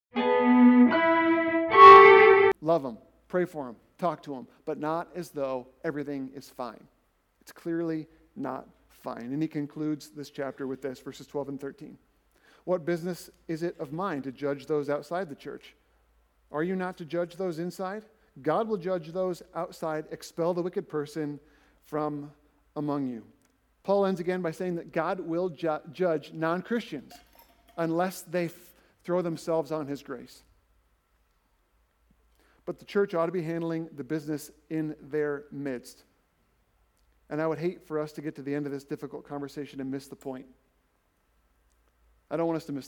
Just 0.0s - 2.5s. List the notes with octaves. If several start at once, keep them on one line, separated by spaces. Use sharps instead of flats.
B3 G#4 D#5 A5
E4 B5 F#6
F#4 G4 A4 C#6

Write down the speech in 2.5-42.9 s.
love them, pray for them, talk to them, but not as though everything is fine. It's clearly not fine. And he concludes this chapter with this verses 12 and 13. What business is it of mine to judge those outside the church? Are you not to judge those inside? God will judge those outside, expel the wicked person from among you. Paul ends again by saying that God will ju- judge non Christians unless they f- throw themselves on his grace. But the church ought to be handling the business in their midst. And I would hate for us to get to the end of this difficult conversation and miss the point. I don't want us to miss